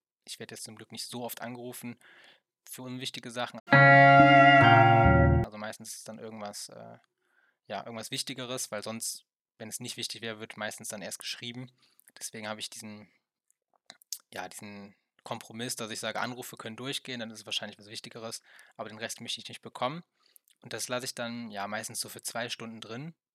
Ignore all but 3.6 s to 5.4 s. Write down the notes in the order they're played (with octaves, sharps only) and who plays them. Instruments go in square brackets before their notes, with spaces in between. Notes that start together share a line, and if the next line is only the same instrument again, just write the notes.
[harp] C#3 [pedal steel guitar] C#4 [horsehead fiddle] F5
[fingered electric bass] D4
[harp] A#2 G5
[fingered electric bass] D#2 C#3 F#3